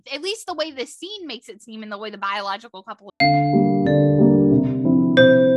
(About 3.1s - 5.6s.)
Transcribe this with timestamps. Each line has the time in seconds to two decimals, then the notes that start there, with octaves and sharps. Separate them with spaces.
3.20 D3 F5
3.53 G3 A#3
3.85 D3 D5
4.18 G3 A#3
4.51 C3
4.84 F3 C4 E4
5.17 C3 C5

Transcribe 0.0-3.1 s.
at least the way the scene makes it seem, and the way the biological couple